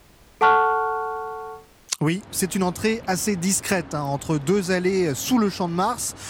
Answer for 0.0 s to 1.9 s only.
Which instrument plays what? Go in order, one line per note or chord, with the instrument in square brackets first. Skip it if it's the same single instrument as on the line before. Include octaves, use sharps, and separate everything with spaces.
[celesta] A4 F#5 A5 C#6 F6 F#6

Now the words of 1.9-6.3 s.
Oui, c'est une entrée assez discrète, hein, entre deux allées sous le Champ de Mars.